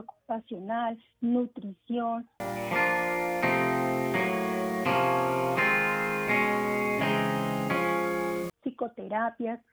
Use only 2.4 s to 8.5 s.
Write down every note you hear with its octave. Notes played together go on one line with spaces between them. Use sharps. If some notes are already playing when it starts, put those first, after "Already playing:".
Already playing: A#2 G3 A#3 D4
F3 A#3 D4 F4
C3 F3 A3 C4 D#4
A2 F#3 A#3
C3 F3 A#3 C#4
D#3 G#3 C4 F4
B2 G#3 C#4
C#3 E3 G#3 C4 D#4
F3 G#3 C#4